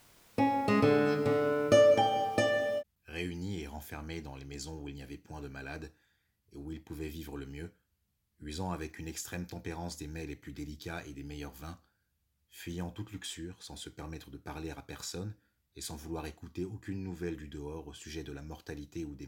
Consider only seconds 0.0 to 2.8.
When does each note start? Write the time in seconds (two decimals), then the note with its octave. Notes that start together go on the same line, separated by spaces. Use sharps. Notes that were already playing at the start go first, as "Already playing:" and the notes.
0.38 C#4
0.68 G#3
0.82 D3
1.26 D3
1.72 D5
1.97 G5
2.38 D5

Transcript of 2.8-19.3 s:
réunis et renfermés dans les maisons où il n'y avait point de malades et où ils pouvaient vivre le mieux, usant avec une extrême tempérance des mets les plus délicats et des meilleurs vins, fuyant toute luxure sans se permettre de parler à personne et sans vouloir écouter aucune nouvelle du dehors au sujet de la mortalité ou des